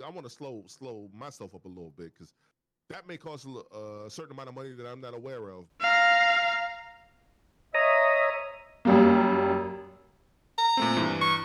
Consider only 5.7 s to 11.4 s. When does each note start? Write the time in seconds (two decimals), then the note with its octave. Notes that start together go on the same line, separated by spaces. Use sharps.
5.81 F5 A#5
7.75 C#5 D#5 E5 A#5 D#6
8.85 F#2 G3 A#3
10.58 A#5
10.77 A#2 A3 C4
10.97 G2 E3
11.21 C#6